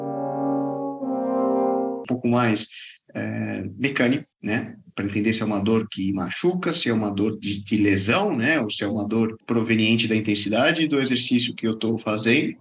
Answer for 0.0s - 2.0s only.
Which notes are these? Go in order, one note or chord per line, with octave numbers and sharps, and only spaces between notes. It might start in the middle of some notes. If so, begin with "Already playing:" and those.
Already playing: C#3 G3 A#3
C#4
C3 G3 A#3 C4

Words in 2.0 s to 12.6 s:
pouco mais é, mecânico, né? Para entender se é uma dor que machuca, se é uma dor de, de, lesão, né, ou se é uma dor proveniente da intensidade do exercício que eu estou fazendo.